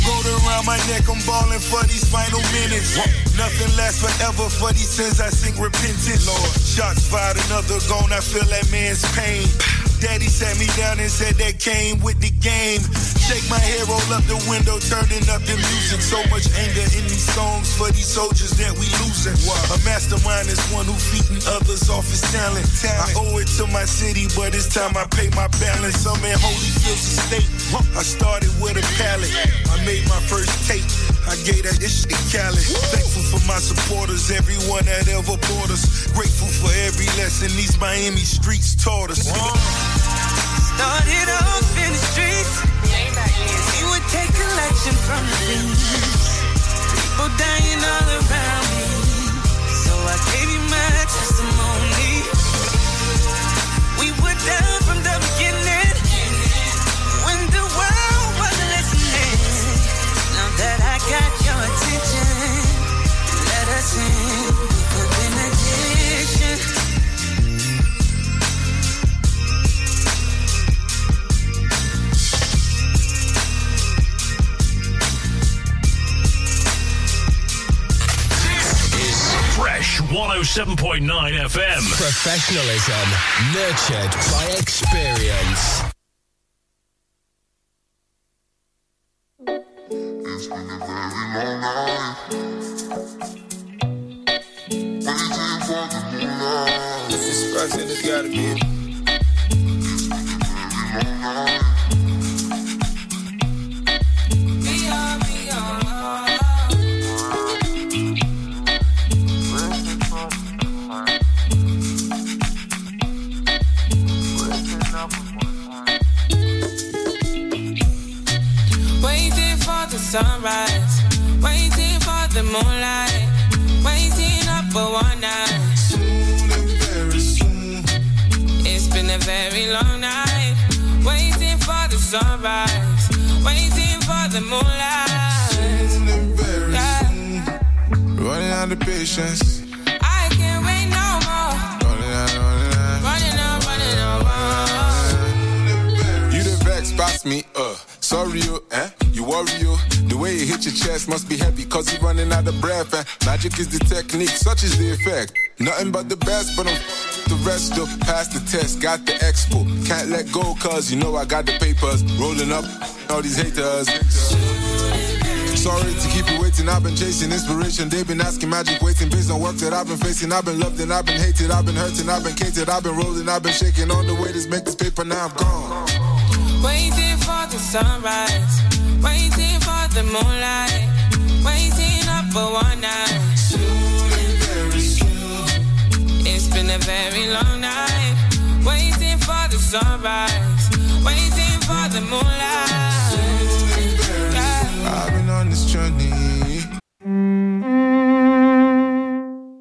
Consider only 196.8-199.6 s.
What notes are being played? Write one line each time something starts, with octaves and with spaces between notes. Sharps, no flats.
G3
C4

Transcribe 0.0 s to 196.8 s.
Gold around my neck, I'm balling for these final minutes. Nothing lasts forever for these sins, I sing repentance. Lord, shots fired, another gone, I feel that man's pain. Daddy sat me down and said that came with the game. Shake my hair, roll up the window, turning up the music. So much anger in these songs for these soldiers that we losing. A mastermind is one who feeding others off his talent. I owe it to my city, but it's time I pay my balance. I'm in Holyfield State. I started with a pallet. I made my first tape. I gave that this shit Cali. Thankful for my supporters, everyone that ever bought us. Grateful for every lesson these Miami streets taught us. Started off in the streets. Take collection from the streets. People dying all around me. So I gave you my testimony. We were down from the beginning. Fresh 107.9 FM. Professionalism nurtured by experience. Is the effect. Nothing but the best, but I'm the rest of past the test, got the expo. Can't let go, cause you know I got the papers. Rolling up all these haters. Sorry to keep you waiting, I've been chasing inspiration. They've been asking magic, waiting based on work that I've been facing. I've been loved and I've been hated, I've been hurting, I've been catered, I've been rolling, I've been shaking on the way. This make this paper, now I'm gone. Waiting for the sunrise, waiting for the moonlight, waiting up for one night. A very long night, waiting for the sunrise, waiting for the moonlight. Yeah. I've been on this journey.